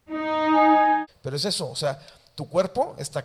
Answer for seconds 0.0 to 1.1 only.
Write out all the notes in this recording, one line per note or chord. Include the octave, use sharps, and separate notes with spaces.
D#4
G#5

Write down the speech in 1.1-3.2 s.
pero es eso, o sea, tu cuerpo está